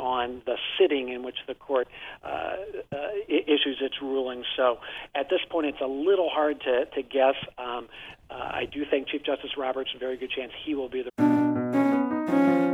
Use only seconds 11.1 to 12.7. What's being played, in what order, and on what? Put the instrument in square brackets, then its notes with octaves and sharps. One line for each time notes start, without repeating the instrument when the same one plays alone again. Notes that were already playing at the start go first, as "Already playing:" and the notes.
[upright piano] B2 [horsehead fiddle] D4
[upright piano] B2
B2
[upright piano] B3 [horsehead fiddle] C#4
[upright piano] B3
D#4
[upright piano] F3 [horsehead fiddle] C#4
[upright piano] F3